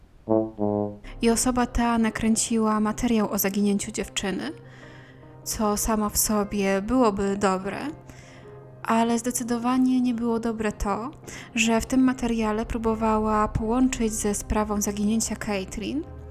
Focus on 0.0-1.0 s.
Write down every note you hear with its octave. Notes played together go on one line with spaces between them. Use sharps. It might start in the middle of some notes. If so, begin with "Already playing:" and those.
A2
G#2